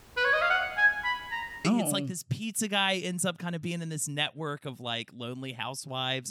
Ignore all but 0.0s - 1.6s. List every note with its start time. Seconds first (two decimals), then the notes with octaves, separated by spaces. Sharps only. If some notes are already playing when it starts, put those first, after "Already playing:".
0.17 B4
0.25 C#5
0.33 D#5
0.41 F5
0.50 F#5
0.77 G#5
1.04 B5
1.31 A#5